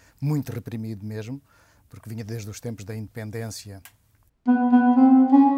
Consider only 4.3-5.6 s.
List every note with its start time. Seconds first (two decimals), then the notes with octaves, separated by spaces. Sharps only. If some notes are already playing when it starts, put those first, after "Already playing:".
4.47 B3
4.72 B3
4.96 C4
5.32 C#4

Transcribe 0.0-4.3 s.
muito reprimido mesmo, porque vinha desde os tempos da independência